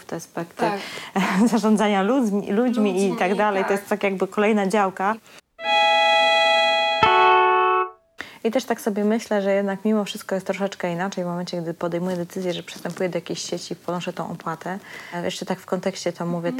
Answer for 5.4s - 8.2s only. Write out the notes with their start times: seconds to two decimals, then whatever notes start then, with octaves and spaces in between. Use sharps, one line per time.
5.63 E5 G#5
7.03 F#4 A4